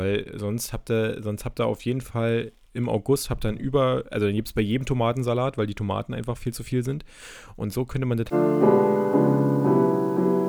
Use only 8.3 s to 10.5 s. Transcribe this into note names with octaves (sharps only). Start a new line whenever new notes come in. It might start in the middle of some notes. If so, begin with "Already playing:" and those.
Already playing: D3 F3 A3 D4 F4
B2 G#3 B3 D4 G4
C#3 F3 G#3 B3 D4
B2 F#3 B3 E4 G4
F#3 B3 E4 G4